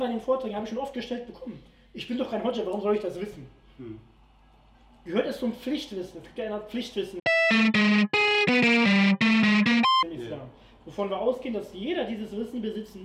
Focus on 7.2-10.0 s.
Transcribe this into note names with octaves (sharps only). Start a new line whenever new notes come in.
E5
A3
G#3
G#4
B3
A#3
G3
A3
G#3
A#3
C6